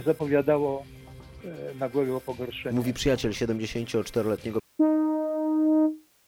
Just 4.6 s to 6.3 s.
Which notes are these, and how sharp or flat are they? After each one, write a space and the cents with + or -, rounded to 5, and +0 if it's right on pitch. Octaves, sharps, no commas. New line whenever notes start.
D#4 -5